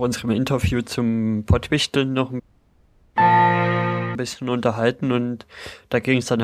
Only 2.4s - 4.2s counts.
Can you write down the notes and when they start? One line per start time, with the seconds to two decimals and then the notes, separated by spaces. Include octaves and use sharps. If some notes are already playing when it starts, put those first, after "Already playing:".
3.18 A#2 F3 A5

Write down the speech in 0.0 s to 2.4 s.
unserem Interview zum Pottwichteln noch ein